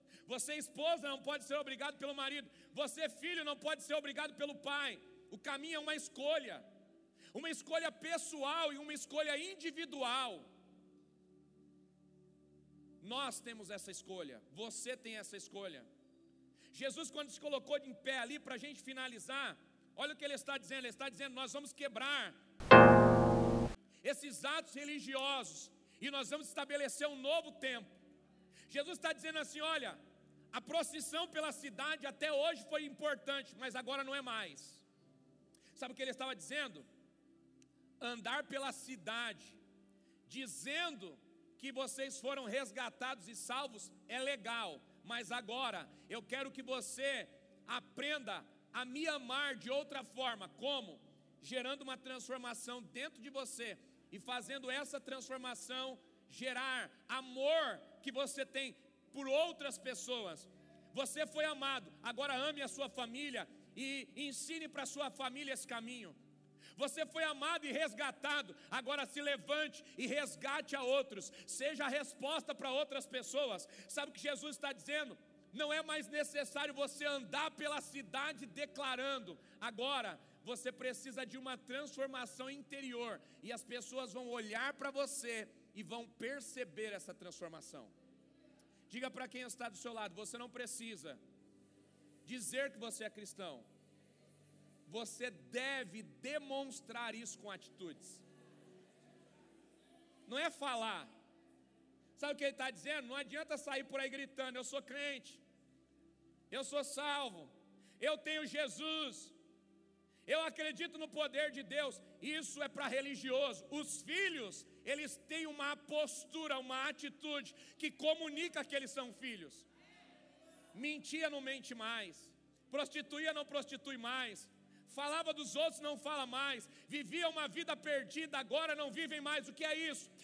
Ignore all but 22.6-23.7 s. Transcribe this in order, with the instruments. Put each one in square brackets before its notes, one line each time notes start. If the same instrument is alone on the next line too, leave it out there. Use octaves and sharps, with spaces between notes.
[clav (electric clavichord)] E2 A#2 G#3 C5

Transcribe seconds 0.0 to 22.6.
Você, esposa, não pode ser obrigado pelo marido. Você, filho, não pode ser obrigado pelo pai. O caminho é uma escolha. Uma escolha pessoal e uma escolha individual. Nós temos essa escolha. Você tem essa escolha. Jesus, quando se colocou em pé ali para a gente finalizar, Olha o que ele está dizendo: ele está dizendo, nós vamos quebrar